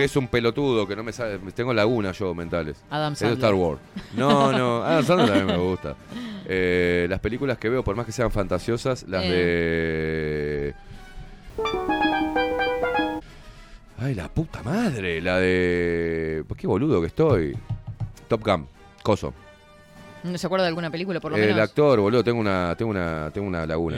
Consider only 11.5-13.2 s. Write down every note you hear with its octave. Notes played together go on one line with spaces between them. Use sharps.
A4
D6
F#4
D#4 G#5
D#4 G#5
G5
D#4
B4 G5
B4
G5
B4
B4 F5
D#4 G#5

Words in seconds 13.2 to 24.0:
Ay, la puta madre. La de. Pues qué boludo que estoy. Top Gun. Coso. ¿No se acuerda de alguna película por lo El menos? actor, boludo, tengo una, tengo una, tengo una laguna.